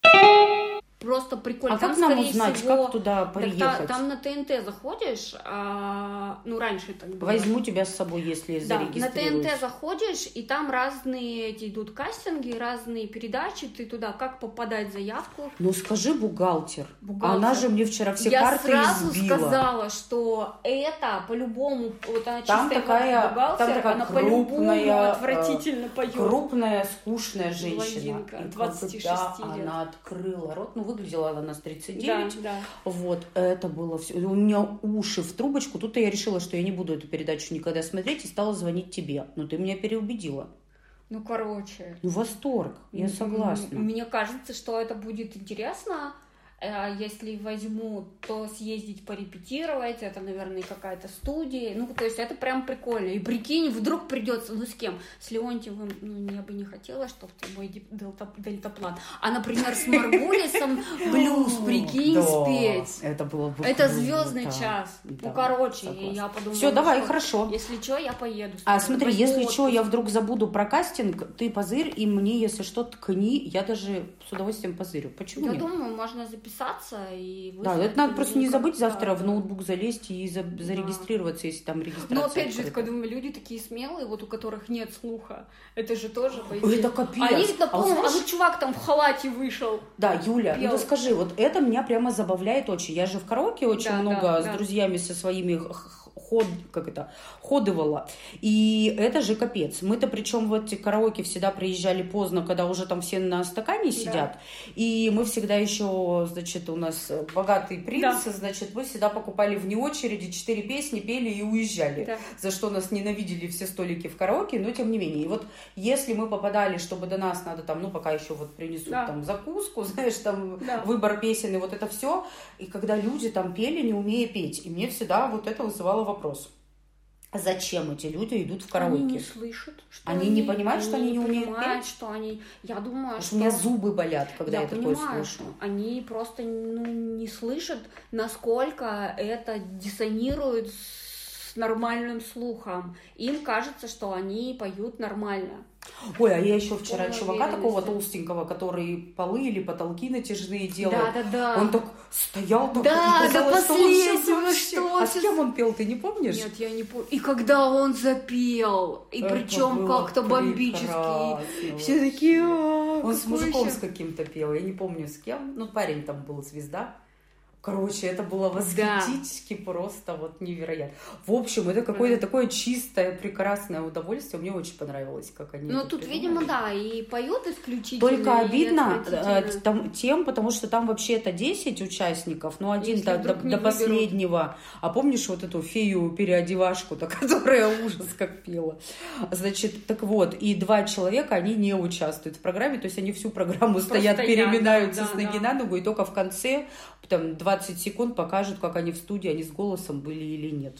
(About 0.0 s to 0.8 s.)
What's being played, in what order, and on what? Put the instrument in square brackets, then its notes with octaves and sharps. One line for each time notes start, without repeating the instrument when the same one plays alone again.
[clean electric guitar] E5
G4
G#4